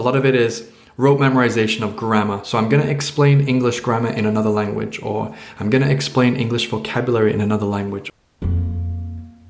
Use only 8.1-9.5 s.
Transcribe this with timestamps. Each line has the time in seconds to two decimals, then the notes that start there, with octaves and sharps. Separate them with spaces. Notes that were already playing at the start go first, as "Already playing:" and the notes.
8.42 F2 A#3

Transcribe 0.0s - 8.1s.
lot of it is rote memorization of grammar. So I'm going to explain English grammar in another language, or I'm going to explain English vocabulary in another language,